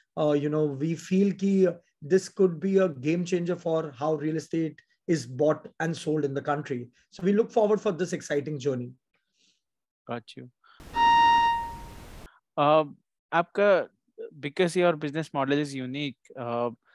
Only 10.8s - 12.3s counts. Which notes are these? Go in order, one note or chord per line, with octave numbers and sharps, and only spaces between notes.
A#5